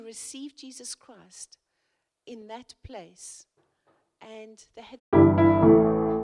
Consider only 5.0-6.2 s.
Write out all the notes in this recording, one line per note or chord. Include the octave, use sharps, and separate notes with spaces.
G1 G2 E3 E4 G4
E4
A1 A2 E3 A3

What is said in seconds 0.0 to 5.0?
receive Jesus Christ in that place. And they had